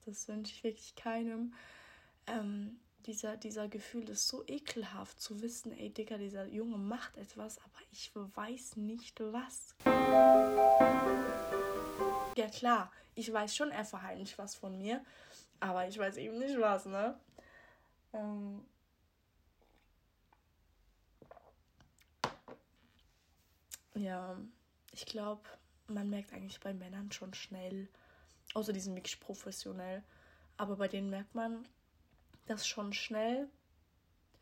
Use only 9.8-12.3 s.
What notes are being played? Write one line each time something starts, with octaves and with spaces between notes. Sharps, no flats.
C4 G#4
C5 E5 G5
G#4
C5 E5 G5
C4 E4
G4 B4 D5
E4
G4 B4 D5
D#4
G4 C5